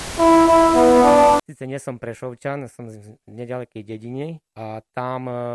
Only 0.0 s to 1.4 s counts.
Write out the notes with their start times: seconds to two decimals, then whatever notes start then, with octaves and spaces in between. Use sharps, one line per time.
0.19 E4
0.48 E4
0.75 B3
1.03 D4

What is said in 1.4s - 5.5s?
Sice nie som prešovčan, som z nedalekej dediny a tam e,